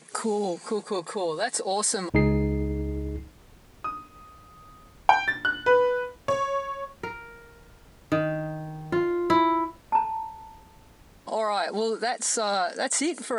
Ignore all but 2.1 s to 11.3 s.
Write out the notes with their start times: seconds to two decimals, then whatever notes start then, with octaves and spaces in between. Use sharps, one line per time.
2.14 C#2 D#4 G#4 C7
3.84 D#6
5.09 G5
5.28 A6
5.45 F#6
5.66 B4
6.28 C#5
7.03 A#4
8.12 D#3
8.92 F4
9.30 E4
9.92 A5 A#5